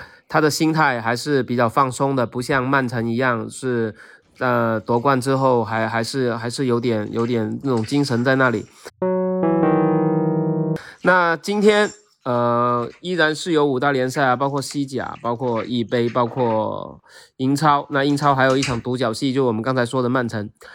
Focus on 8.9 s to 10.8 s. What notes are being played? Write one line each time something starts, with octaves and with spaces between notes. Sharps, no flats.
F#3
E3
D#3